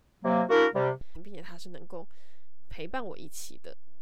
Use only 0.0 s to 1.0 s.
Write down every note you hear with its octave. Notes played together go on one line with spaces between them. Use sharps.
C3 F#3 A#3
A#3 D4 E4 F#4 A#4
C3 G3